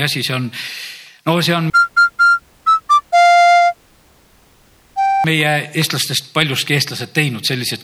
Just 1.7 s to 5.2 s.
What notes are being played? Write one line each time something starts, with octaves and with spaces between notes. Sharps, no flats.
F6
F6
F6
E6
D6
F5
G5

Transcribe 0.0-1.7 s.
ja asi, see on no see on